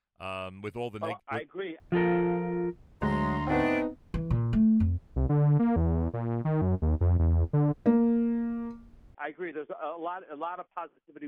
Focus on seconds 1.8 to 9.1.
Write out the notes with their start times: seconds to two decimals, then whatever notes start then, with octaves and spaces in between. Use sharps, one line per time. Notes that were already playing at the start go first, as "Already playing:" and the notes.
1.92 F3 F4 A4 A#4
3.02 D2 F#3 G#3 A#5 C6
3.47 G#2 A3 B3 C4 D4 D#4
4.14 E3
4.30 A#2
4.53 A3
4.80 F2
5.16 C2
5.29 D3
5.59 A#3
5.76 E2
6.14 A#2
6.45 D#3
6.62 F#2
6.82 D#2
7.01 F2
7.19 E2
7.53 D3
7.86 A#3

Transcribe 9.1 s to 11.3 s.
I agree. There's a lot, a lot of positivity.